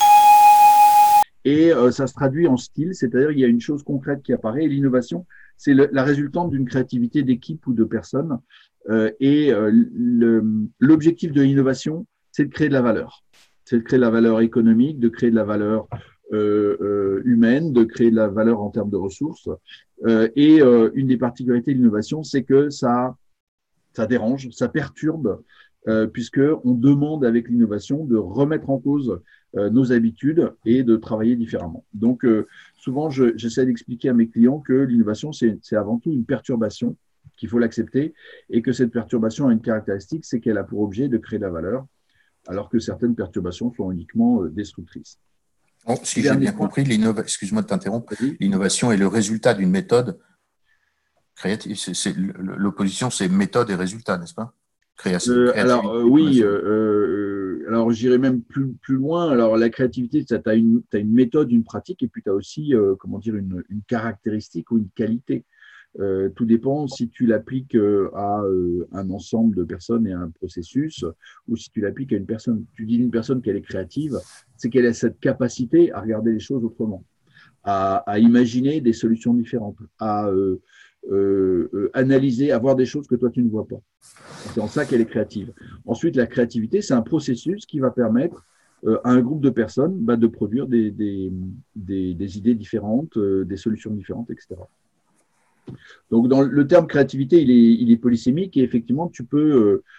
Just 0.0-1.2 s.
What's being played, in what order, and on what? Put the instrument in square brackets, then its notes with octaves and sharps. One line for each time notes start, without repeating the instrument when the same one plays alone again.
[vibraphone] G#5